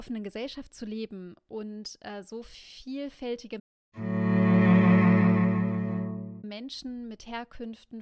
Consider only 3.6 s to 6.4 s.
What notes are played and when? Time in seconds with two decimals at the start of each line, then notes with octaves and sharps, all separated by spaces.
3.98 A2 F#3